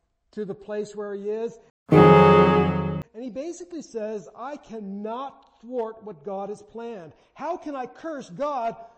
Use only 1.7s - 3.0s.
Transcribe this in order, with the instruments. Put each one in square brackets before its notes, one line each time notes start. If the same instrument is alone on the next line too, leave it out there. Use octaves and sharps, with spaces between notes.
[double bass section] F2 [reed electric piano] D#3 [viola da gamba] F#3 [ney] G#4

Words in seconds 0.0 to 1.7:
to the place where he is.